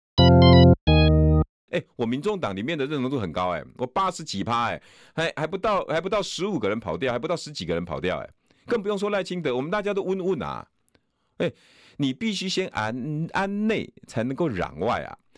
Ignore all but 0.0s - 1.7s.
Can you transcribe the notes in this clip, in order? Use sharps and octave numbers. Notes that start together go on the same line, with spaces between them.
F2 C3 F3 B5
C6
B5
D#2 D#3 G#5